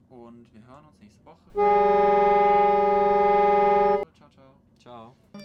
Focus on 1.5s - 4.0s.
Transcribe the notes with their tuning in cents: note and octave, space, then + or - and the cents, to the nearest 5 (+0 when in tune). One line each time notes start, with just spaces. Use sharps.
G3 -10 G#4 -15